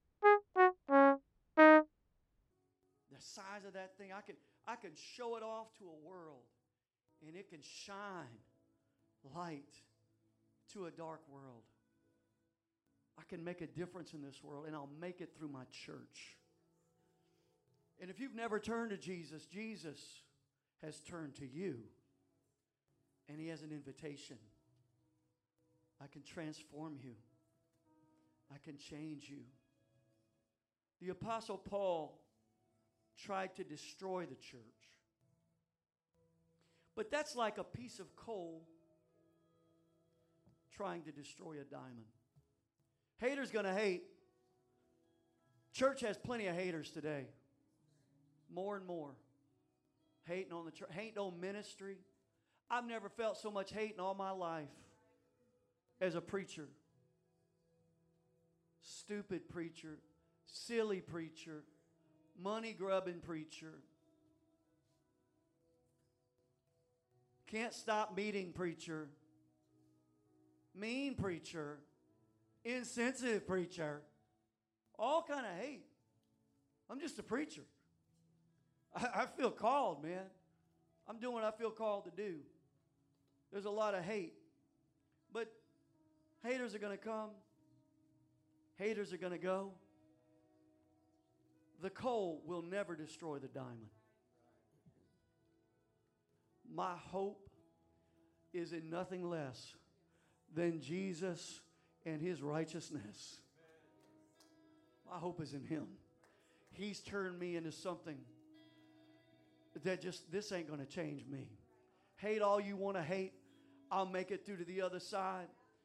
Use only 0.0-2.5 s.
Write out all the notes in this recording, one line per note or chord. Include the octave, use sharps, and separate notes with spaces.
G#4
F#4
C#4
D#4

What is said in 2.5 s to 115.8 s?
the size of that thing. I can, I can show it off to a world and it can shine light to a dark world. I can make a difference in this world, and I'll make it through my church. And if you've never turned to Jesus, Jesus has turned to you, and He has an invitation. I can transform you, I can change you. The Apostle Paul tried to destroy the church. But that's like a piece of coal trying to destroy a diamond. Haters going to hate. Church has plenty of haters today. More and more. Hating on the church, hating on ministry. I've never felt so much hate in all my life as a preacher. Stupid preacher, silly preacher, money grubbing preacher. Can't stop meeting preacher. Mean preacher insensitive preacher, all kind of hate. I'm just a preacher. I, I feel called, man. I'm doing what I feel called to do. There's a lot of hate. But haters are going to come, haters are going to go. The coal will never destroy the diamond. My hope is in nothing less than Jesus and his righteousness. My hope is in him. He's turned me into something that just, this ain't going to change me. Hate all you want to hate. I'll make it through to the other side.